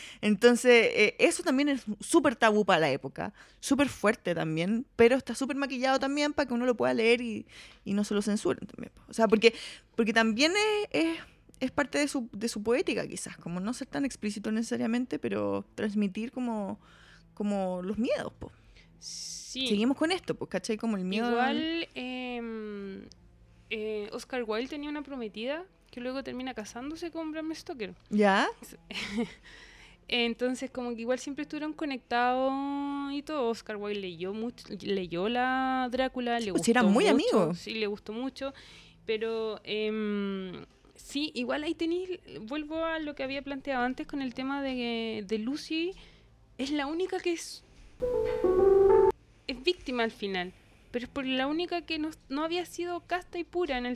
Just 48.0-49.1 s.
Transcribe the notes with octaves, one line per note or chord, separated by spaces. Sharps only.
B4
A4
F#4
G4
A4